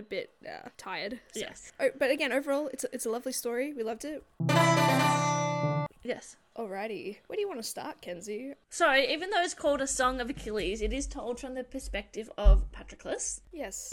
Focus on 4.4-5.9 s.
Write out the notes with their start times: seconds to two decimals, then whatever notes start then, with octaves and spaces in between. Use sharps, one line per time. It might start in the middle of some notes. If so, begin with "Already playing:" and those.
Already playing: C3 E3
4.49 D4
4.55 E4
4.77 D4
4.88 C4
4.99 D4
5.63 D3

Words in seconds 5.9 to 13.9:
Yes. Alrighty, where do you want to start, Kenzie? So even though it's called a Song of Achilles, it is told from the perspective of Patroclus Yes.